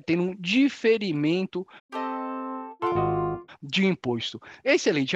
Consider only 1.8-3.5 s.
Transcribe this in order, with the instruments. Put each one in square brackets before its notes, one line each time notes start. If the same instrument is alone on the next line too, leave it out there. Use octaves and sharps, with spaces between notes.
[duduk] C4 [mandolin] G4 A4 D#5
[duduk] F4 [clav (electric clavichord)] A4 F5 F#5 [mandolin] C6 D6
[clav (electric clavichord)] G#1 F#4 D#5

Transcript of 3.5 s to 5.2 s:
de imposto. Excelente.